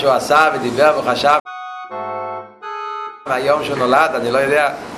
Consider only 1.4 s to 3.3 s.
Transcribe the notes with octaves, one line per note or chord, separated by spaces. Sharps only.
F#5 C#6 D#6
G#2 A3 F#4 A4 C5 C#6
G#4 A4 G#5 D#6 F#6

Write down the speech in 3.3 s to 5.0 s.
מהיום שהוא נולד, אני לא יודע